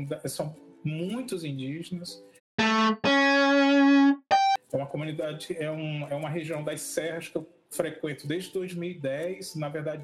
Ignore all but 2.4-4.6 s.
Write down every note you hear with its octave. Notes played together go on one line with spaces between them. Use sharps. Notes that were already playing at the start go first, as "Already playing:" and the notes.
A3
C#4
G5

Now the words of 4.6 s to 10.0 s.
É uma comunidade, é, um, é uma região das serras que eu frequento desde 2010, na verdade